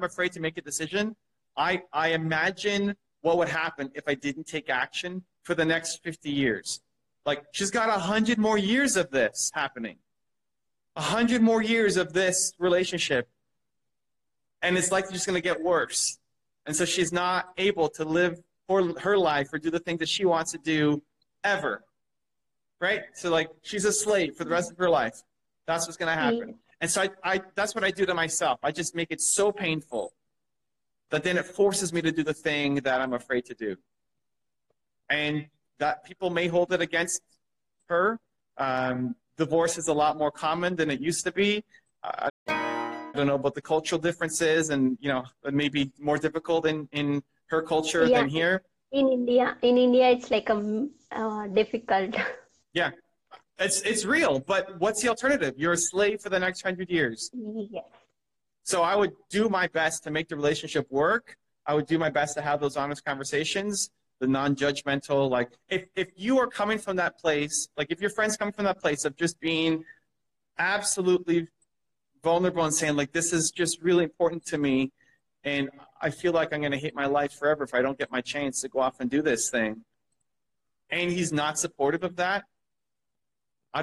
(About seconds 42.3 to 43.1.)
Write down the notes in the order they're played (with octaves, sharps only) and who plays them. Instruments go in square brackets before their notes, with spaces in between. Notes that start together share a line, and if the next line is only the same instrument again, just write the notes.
[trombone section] A#2 [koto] D#4 G#5 [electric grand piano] D#5 C#7 [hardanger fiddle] B5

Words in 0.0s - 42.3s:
afraid to make a decision, I, I imagine what would happen if I didn't take action for the next 50 years. Like, she's got a hundred more years of this happening. A hundred more years of this relationship. And it's like just going to get worse. And so she's not able to live for her life or do the things that she wants to do ever. Right? So, like, she's a slave for the rest of her life. That's what's going to happen. And so I, I, that's what I do to myself. I just make it so painful that then it forces me to do the thing that I'm afraid to do. And that people may hold it against her. Um, divorce is a lot more common than it used to be. I